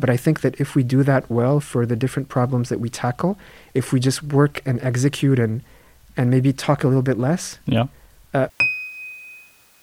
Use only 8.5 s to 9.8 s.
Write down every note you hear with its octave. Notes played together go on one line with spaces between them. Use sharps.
D#7